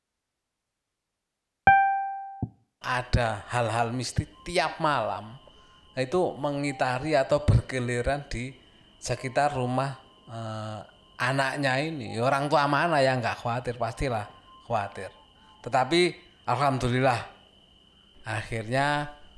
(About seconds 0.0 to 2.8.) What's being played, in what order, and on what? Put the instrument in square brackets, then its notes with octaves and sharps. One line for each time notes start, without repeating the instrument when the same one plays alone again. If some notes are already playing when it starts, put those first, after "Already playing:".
[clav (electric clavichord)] G5